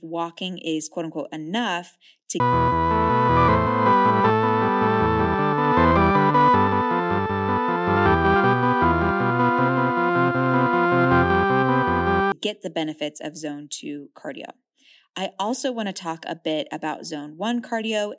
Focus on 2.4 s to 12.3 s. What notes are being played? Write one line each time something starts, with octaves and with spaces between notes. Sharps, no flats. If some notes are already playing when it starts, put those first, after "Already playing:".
Already playing: B2 B4
E2
E2
A3
B2
E2
D5
A2 C5
B3
G3 B4
A2
A2 A4
B3
G3
A2
E2
G3
D3
B3
E2 C5
G3 D5
D3 B4
B3 B4
G2 A4
B3
F3
G2
G2
B3
F3
G2
F4
E2 G4
G3
F4
B2 G4
B3
E2 F4
G3
B2
B3
C3
B3
F3
C3
C3
B3
F3
C3
F2 G4
G3
C3
B3
F2
G3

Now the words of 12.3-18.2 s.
get the benefits of zone two cardio. I also want to talk a bit about zone one cardio